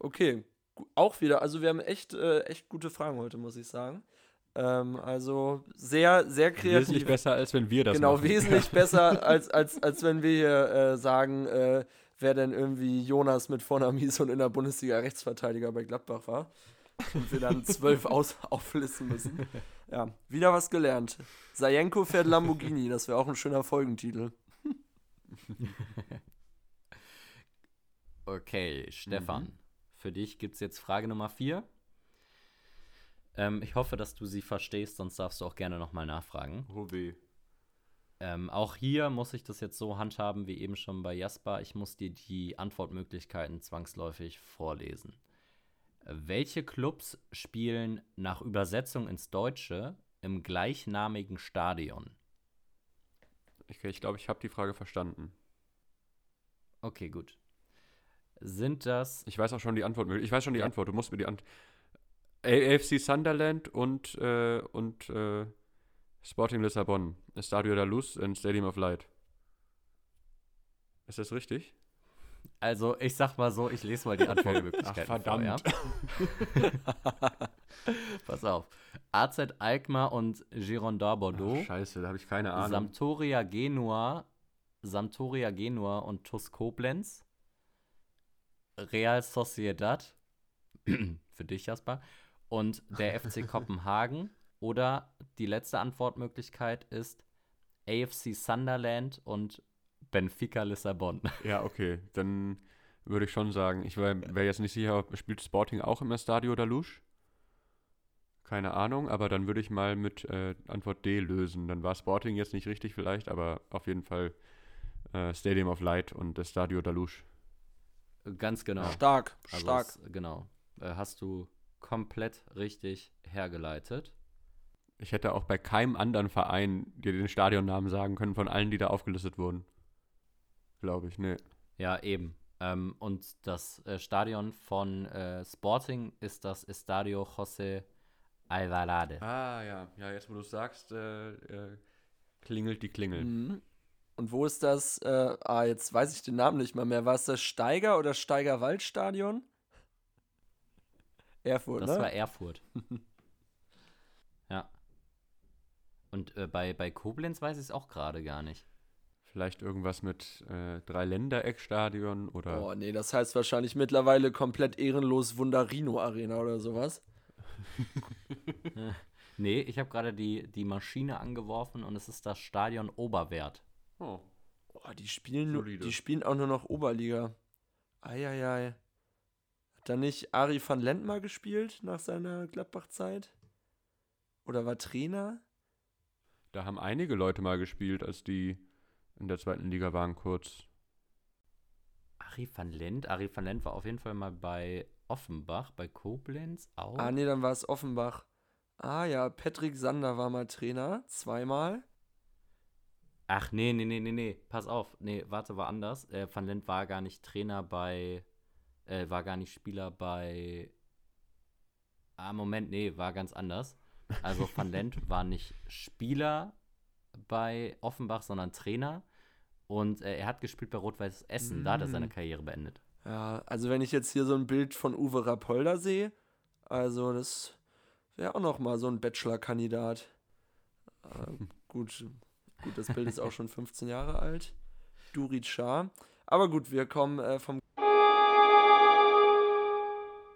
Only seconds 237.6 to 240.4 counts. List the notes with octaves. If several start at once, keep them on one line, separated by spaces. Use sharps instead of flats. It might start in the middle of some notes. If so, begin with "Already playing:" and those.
G#4 D6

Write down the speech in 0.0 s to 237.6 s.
okay. Auch wieder, also wir haben echt, äh, echt gute Fragen heute, muss ich sagen. Ähm, also sehr, sehr kreativ. Wesentlich besser, als wenn wir das genau, machen. wesentlich besser, als, als, als wenn wir hier äh, sagen, äh, wer denn irgendwie Jonas mit Vornamen hieß und in der Bundesliga Rechtsverteidiger bei Gladbach war. Und wir dann zwölf aus auflisten müssen. Ja, wieder was gelernt. Sajenko fährt Lamborghini, das wäre auch ein schöner Folgentitel. Okay, Stefan, Mhm. für dich gibt es jetzt Frage Nummer 4. Ähm, ich hoffe, dass du sie verstehst, sonst darfst du auch gerne nochmal nachfragen. Oh weh. Ähm, auch hier muss ich das jetzt so handhaben wie eben schon bei Jasper. Ich muss dir die Antwortmöglichkeiten zwangsläufig vorlesen. Welche Clubs spielen nach Übersetzung ins Deutsche im gleichnamigen Stadion? Okay, ich glaube, ich habe die Frage verstanden. Okay, gut. Sind das Ich weiß auch schon die Antwort. Ich weiß schon die Ja. Antwort. Du musst mir die Antwort. AFC Sunderland und, äh, und äh, Sporting Lissabon. Estadio da Luz und Stadium of Light. Ist das richtig? Also, ich sag mal so, ich lese mal die Antwortmöglichkeiten Ach, verdammt. Vor, ja? Pass auf. AZ Alkmaar und Girondin Bordeaux. Ach, scheiße, da habe ich keine Ahnung. Sampdoria Genua, Sampdoria Genua und TuS Koblenz, Real Sociedad, für dich Jasper, und der FC Kopenhagen. Oder die letzte Antwortmöglichkeit ist AFC Sunderland und Benfica Lissabon. Ja, okay. Dann würde ich schon sagen, ich wäre wär jetzt nicht sicher, ob spielt Sporting auch im Estadio da Luz? Keine Ahnung, aber dann würde ich mal mit äh, Antwort D lösen. Dann war Sporting jetzt nicht richtig vielleicht, aber auf jeden Fall äh, Stadium of Light und Estadio da Luz. Ganz genau. Stark, Also stark. es- genau. Äh, hast du komplett richtig hergeleitet. Ich hätte auch bei keinem anderen Verein dir den Stadionnamen sagen können von allen, die da aufgelistet wurden. Glaube ich, ne. Ja, eben. Ähm, und das äh, Stadion von äh, Sporting ist das Estadio José Alvarade. Ah, ja. Ja, jetzt wo du es sagst, äh, äh, klingelt die Klingel. Mhm. Und wo ist das? Äh, ah, jetzt weiß ich den Namen nicht mal mehr. War es das Steiger oder Steigerwaldstadion? Erfurt, Das ne? war Erfurt. ja. Und äh, bei, bei Koblenz weiß ich es auch gerade gar nicht. Vielleicht irgendwas mit äh, Dreiländereckstadion oder. Oh, nee, das heißt wahrscheinlich mittlerweile komplett ehrenlos Wundarino Arena oder sowas. Nee, ich habe gerade die, die Maschine angeworfen und es ist das Stadion Oberwert. Oh. Boah, die spielen, Solide. die spielen auch nur noch Oberliga. Eieiei. Hat da nicht Ari van Lent mal gespielt nach seiner Gladbach-Zeit? Oder war Trainer? Da haben einige Leute mal gespielt, als die in der zweiten Liga waren, kurz. Ari van Lent. Ari van Lent war auf jeden Fall mal bei Offenbach, bei Koblenz auch. Ah, nee, dann war es Offenbach. Ah ja, Patrick Sander war mal Trainer, zweimal. Ach, nee, nee, nee, nee, nee. Pass auf. Nee, warte, war anders. Äh, Van Lent war gar nicht Trainer bei. Äh, war gar nicht Spieler bei. Ah, Moment, nee, war ganz anders. Also Van Lent war nicht Spieler bei Offenbach, sondern Trainer. Und äh, er hat gespielt bei Rot-Weiß Essen. Da hat er seine Karriere beendet. Ja, also wenn ich jetzt hier so ein Bild von Uwe Rapolda sehe, also das wäre auch noch mal so ein Bachelor-Kandidat. Äh, gut, gut, das Bild ist auch schon 15 Jahre alt. Durit Shah. Aber gut, wir kommen äh, vom